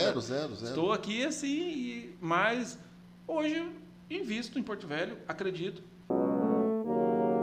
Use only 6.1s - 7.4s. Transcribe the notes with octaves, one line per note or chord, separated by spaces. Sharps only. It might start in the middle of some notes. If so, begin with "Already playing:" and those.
Already playing: C#2 B2 F#3
A3
D#2 C#3 F#3 A#3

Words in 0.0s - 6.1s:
Zero, zero, zero. Estou aqui assim, mas hoje invisto em Porto Velho, acredito.